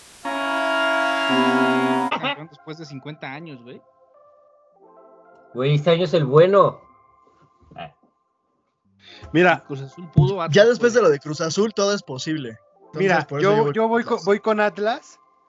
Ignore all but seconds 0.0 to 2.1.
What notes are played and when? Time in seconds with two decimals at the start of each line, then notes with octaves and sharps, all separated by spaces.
0.25 C#4 E4 F5 A#5
1.29 C3 B3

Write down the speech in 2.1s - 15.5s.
Después de 50 años, güey. Güey, este año es el bueno. Mira, Cruz Azul pudo. Atlas Ya después de lo de Cruz Azul, todo es posible. Entonces, mira, yo, yo voy, con, voy con Atlas